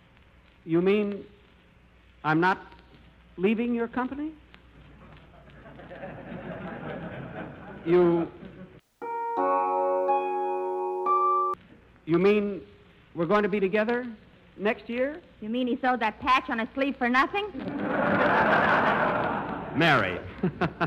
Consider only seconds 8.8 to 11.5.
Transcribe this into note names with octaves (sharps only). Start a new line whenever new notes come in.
A#4
F#3 C#4 F#4
G#5
D6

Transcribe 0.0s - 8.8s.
You mean I'm not leaving your company? You.